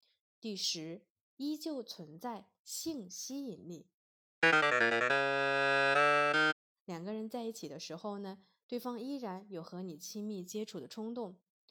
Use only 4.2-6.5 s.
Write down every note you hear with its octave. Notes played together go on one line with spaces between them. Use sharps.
E3
D#3
D3
B2
A#2
A#2
B2
C#3
D3
D#3